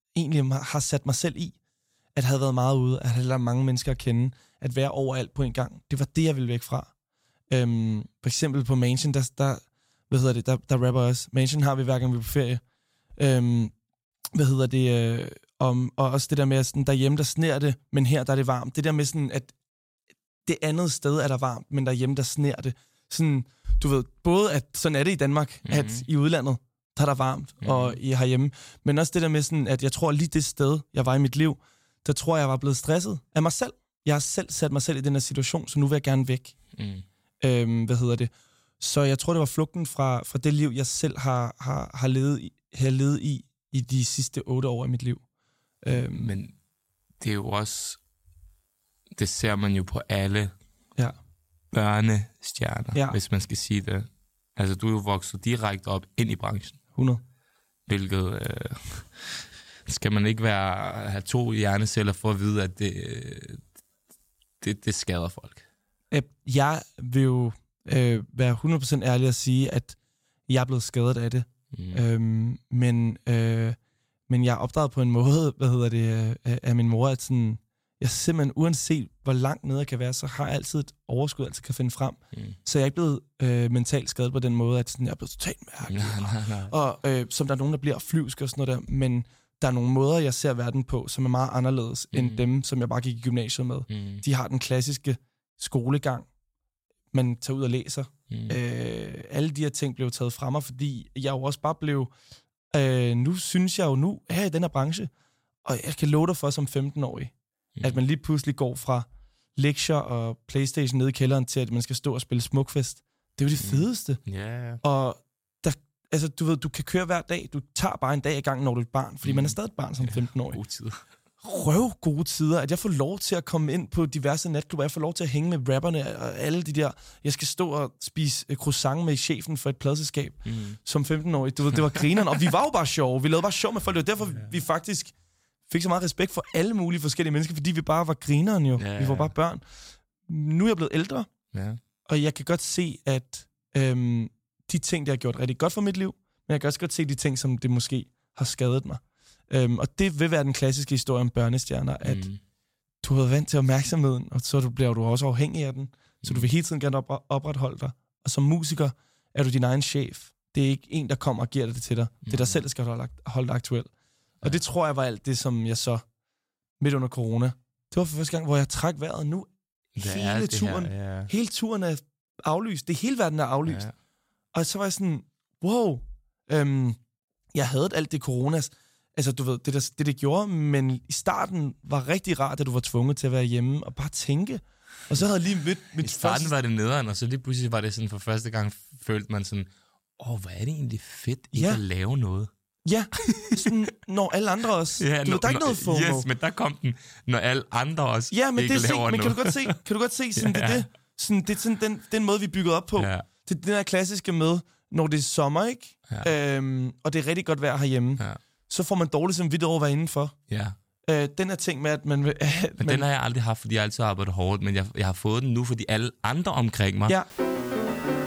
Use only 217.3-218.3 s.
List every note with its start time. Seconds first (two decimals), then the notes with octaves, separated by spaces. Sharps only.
217.39 F#3 C4 E4
217.55 B2
217.71 A3 C4
217.87 E2
218.04 D3 F#3 C4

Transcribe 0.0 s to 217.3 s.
egentlig har sat mig selv i, at have været meget ude, at have lært mange mennesker at kende, at være overalt på en gang. Det var det, jeg ville væk fra. Øhm, for eksempel på Mansion, der, der, hvad hedder det, der, der rapper også. Mansion har vi hver gang vi er på ferie. Øhm, hvad hedder det, øh, om, og også det der med, at sådan, derhjemme der sner det, men her der er det varmt. Det der med sådan, at det andet sted er der varmt, men derhjemme der sner det. Sådan, du ved, både at sådan er det i Danmark, mm-hmm. at i udlandet, der er der varmt, mm-hmm. og i herhjemme. Men også det der med sådan, at jeg tror lige det sted, jeg var i mit liv, der tror jeg, jeg var blevet stresset af mig selv. Jeg har selv sat mig selv i den her situation, så nu vil jeg gerne væk. Mm. Øhm, hvad hedder det? Så jeg tror, det var flugten fra, fra det liv, jeg selv har, har, har, levet, i, har levet i i de sidste otte år af mit liv. Øhm. Men det er jo også... Det ser man jo på alle ja. børnestjerner, ja. hvis man skal sige det. Altså, du er jo vokset direkte op ind i branchen. 100. Hvilket... Øh, skal man ikke være, have to hjerneceller for at vide, at det, det, det skader folk? Jeg vil jo øh, være 100% ærlig at sige, at jeg er blevet skadet af det. Mm. Øhm, men, øh, men jeg er opdraget på en måde, hvad hedder det, øh, af min mor, at sådan, jeg simpelthen, uanset hvor langt nede jeg kan være, så har jeg altid et overskud, altid kan finde frem. Mm. Så jeg er ikke blevet øh, mentalt skadet på den måde, at sådan, jeg er blevet totalt mærkelig. Nej, nej, nej. Og øh, som der er nogen, der bliver flyvsk og sådan noget der, men der er nogle måder, jeg ser verden på, som er meget anderledes mm. end dem, som jeg bare gik i gymnasiet med. Mm. De har den klassiske skolegang, man tager ud og læser. Mm. Øh, alle de her ting blev taget fra mig, fordi jeg jo også bare blev... Øh, nu synes jeg jo nu, her i den her branche, og jeg kan love dig for som 15-årig, mm. at man lige pludselig går fra lektier og Playstation nede i kælderen til, at man skal stå og spille smukfest. Det er jo det mm. fedeste. Yeah. Og altså, du ved, du kan køre hver dag. Du tager bare en dag i gang, når du er et barn. Fordi mm. man er stadig et barn som 15-årig. Gode tider. Røv gode tider. At jeg får lov til at komme ind på diverse natklubber. Jeg får lov til at hænge med rapperne og alle de der. Jeg skal stå og spise øh, croissant med chefen for et pladselskab mm. som 15-årig. Du ved, det var grineren. og vi var jo bare sjove. Vi lavede bare sjov med folk. Det var derfor, yeah. vi faktisk fik så meget respekt for alle mulige forskellige mennesker, fordi vi bare var grineren jo. Yeah. Vi var bare børn. Nu er jeg blevet ældre, yeah. og jeg kan godt se, at øhm, de ting, det har gjort rigtig godt for mit liv, men jeg kan også godt se de ting, som det måske har skadet mig. Øhm, og det vil være den klassiske historie om børnestjerner, at mm. du har været vant til opmærksomheden, og så bliver du også afhængig af den, så du vil hele tiden gerne op- opretholde dig. Og som musiker er du din egen chef. Det er ikke en, der kommer og giver det til dig. Mm. Det er dig selv, der skal holde, holde dig aktuel. Og ja. det tror jeg var alt det, som jeg så midt under corona. Det var for første gang, hvor jeg trak vejret. Nu Hvad hele turen, her? Ja. hele turen er aflyst. Det hele verden er aflyst. Ja. Og så var jeg sådan, wow, øhm, jeg havde alt det coronas, altså du ved, det, der, det det gjorde, men i starten var rigtig rart, at du var tvunget til at være hjemme og bare tænke. Og så havde jeg lige mit, mit I starten første... var det nederen, og så lige pludselig var det sådan, for første gang følte man sådan, åh, oh, hvor er det egentlig fedt, I ja. kan lave noget. Ja, sådan, når alle andre også. Ja, du, når, der er ikke noget FOMO. Yes, men der kom den, når alle andre også ja, men ikke det er laver se, men kan du godt se, kan du godt se sådan, ja. det, det, sådan, det er sådan den, den måde, vi bygger op på. Ja. Det er den her klassiske med, når det er sommer, ikke? Ja. Øhm, og det er rigtig godt vejr herhjemme, Ja. så får man dårligt som vidt over at være indenfor. ja. Øh, den her ting med, at man... vil- at Men man den har jeg aldrig haft, fordi jeg altid har arbejdet hårdt, men jeg, jeg har fået den nu, fordi alle andre omkring mig Ja.